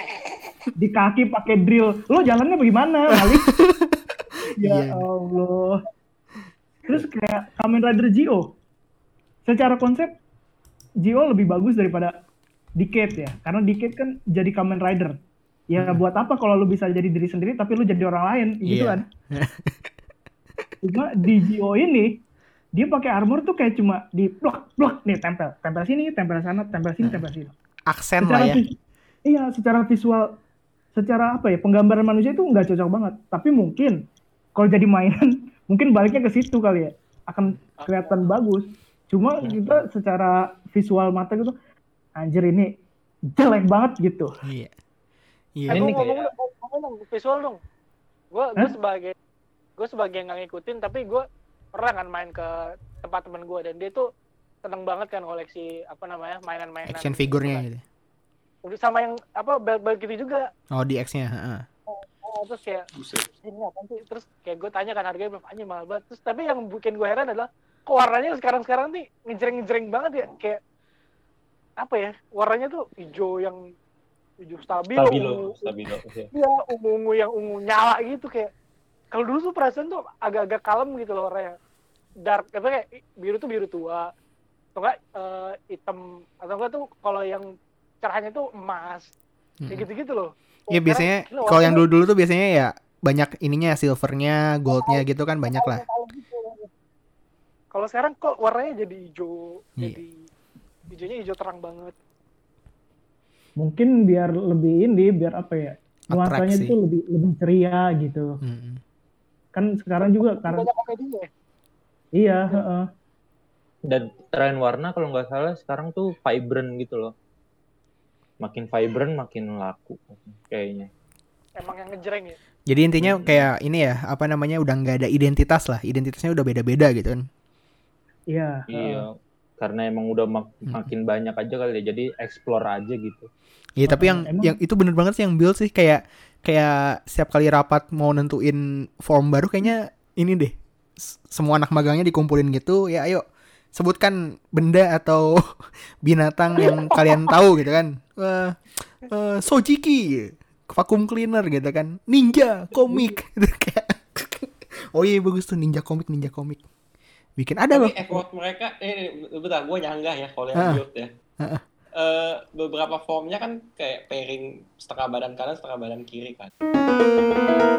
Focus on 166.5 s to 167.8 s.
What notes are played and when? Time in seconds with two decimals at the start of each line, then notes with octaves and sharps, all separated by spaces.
166.61 D#4
166.74 C#4
166.88 B3
167.00 A#3
167.18 A#3
167.31 A#3
167.36 B3
167.48 E4
167.60 A#4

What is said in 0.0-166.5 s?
Di kaki pakai drill. Lo jalannya bagaimana ya Iya. Allah. Terus kayak Kamen Rider Gio. Secara konsep Gio lebih bagus daripada Decade ya. Karena Decade kan jadi Kamen Rider ya buat apa kalau lu bisa jadi diri sendiri tapi lu jadi orang lain? Gitu Iya. kan? Cuma di Gio ini dia pakai armor tuh kayak cuma di blok blok nih tempel. Tempel sini tempel sana tempel sini tempel sini. Aksen lah ya. iya secara visual secara apa ya penggambaran manusia itu nggak cocok banget. Tapi mungkin kalau jadi mainan mungkin baliknya ke situ kali ya. Akan kelihatan bagus. Cuma kita secara visual mata gitu anjir ini jelek banget gitu. Iya. Eh, Iya. Ini ngomong, kayak- dong, ngomong dong, visual dong. Gue gue sebagai gue sebagai yang nggak ngikutin tapi gue pernah kan main ke tempat temen gue dan dia tuh seneng banget kan koleksi apa namanya mainan-mainan Action figurnya gitu. Udah sama yang apa belt-belt gitu juga Oh di X-nya. heeh. oh, terus kayak ini apa sih terus kayak gue tanya kan harganya berapa aja mahal banget terus tapi yang bikin gue heran adalah kok warnanya sekarang sekarang nih ngejreng-ngejreng banget ya kayak apa ya warnanya tuh hijau yang hijau stabilo, Stabilo, ungu- stabilo. iya. Iya, ungu-ungu yang ungu nyala gitu kayak kalau dulu tuh perasaan tuh agak-agak kalem gitu loh warnanya. Dark apa kayak biru tuh biru tua. Atau enggak eh, hitam atau enggak tuh kalau yang cerahnya tuh emas. Kayak gitu-gitu loh. Iya biasanya gila, kalau yang dulu-dulu tuh biasanya ya banyak ininya silvernya, goldnya gitu kan banyak lah. gitu. Kalau sekarang kok warnanya jadi hijau, Iya. jadi hijaunya hijau terang banget. Mungkin biar lebih ini biar apa ya nuansanya itu lebih lebih ceria gitu. Mm-mm. Kan sekarang juga karena ya. iya, heeh. Dan tren warna kalau nggak salah sekarang tuh vibrant gitu loh. Makin vibrant makin laku kayaknya. emang yang ngejreng ya Jadi intinya kayak ini ya, apa namanya udah nggak ada identitas lah, identitasnya udah beda-beda gitu kan. Iya. Iya. Karena emang udah mak- Hmm. makin banyak aja kali ya. Jadi explore aja gitu. Iya, tapi yang emang- yang itu bener banget sih yang build sih kayak kayak setiap kali rapat mau nentuin form baru kayaknya ini deh. Semua anak magangnya dikumpulin gitu, ya ayo sebutkan benda atau binatang yang kalian tahu gitu kan. Eh eh, Sojiki, vacuum cleaner gitu kan. Ninja, komik gitu kayak. Oh iya bagus tuh ninja komik, ninja komik. Bikin ada loh. Effort mereka, eh bentar, gue nyanggah ya kalau yang build ya. Eh, beberapa formnya kan kayak pairing setengah badan kanan, setengah badan kiri kan.